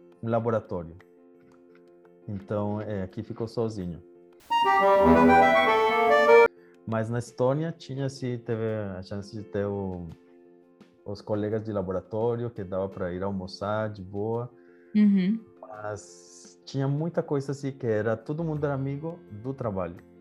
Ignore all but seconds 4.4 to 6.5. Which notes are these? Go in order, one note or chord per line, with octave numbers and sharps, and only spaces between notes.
A#5
G4
G3
E2
B4
G5
E5
C#6
A4
A#3
D5
A#4